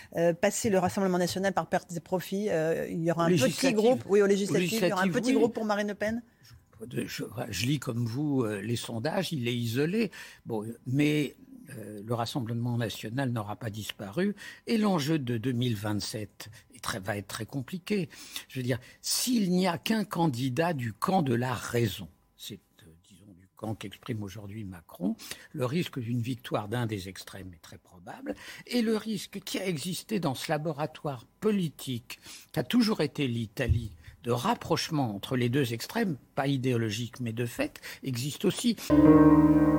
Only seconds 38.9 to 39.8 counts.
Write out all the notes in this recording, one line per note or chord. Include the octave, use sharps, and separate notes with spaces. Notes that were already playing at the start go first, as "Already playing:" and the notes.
Already playing: D2 D3 D4 D#4 D5
D#3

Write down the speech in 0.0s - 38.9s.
euh, passer le Rassemblement national par perte des profits. euh, il y aura un petit groupe, oui, aux législatives, il y aura un petit oui. groupe pour Marine Le Pen? je, je lis comme vous euh, les sondages, il est isolé. Bon, mais le Rassemblement national n'aura pas disparu et l'enjeu de 2027 est très- va être très compliqué. Je veux dire, s'il n'y a qu'un candidat du camp de la raison, c'est euh, disons du camp qu'exprime aujourd'hui Macron, le risque d'une victoire d'un des extrêmes est très probable et le risque qui a existé dans ce laboratoire politique qu'a toujours été l'Italie de rapprochement entre les deux extrêmes, pas idéologique mais de fait, existe aussi.